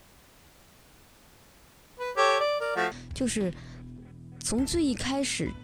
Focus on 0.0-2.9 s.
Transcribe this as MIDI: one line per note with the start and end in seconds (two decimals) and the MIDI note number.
2.00 2.11 71
2.17 2.38 67
2.17 2.38 69
2.17 2.38 73
2.40 2.58 74
2.60 2.73 70
2.60 2.73 74
2.76 2.86 53
2.76 2.86 57
2.76 2.86 66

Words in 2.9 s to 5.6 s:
就是从最一开始。